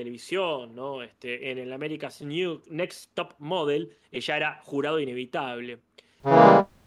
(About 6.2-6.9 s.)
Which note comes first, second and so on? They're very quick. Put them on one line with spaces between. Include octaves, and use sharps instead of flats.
C#3 E3 A#3 G#3 G3